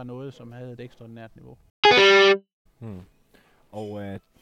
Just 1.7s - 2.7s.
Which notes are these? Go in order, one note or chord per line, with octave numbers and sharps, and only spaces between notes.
G#4
B3
G3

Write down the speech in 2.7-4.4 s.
Hmm. Og øh,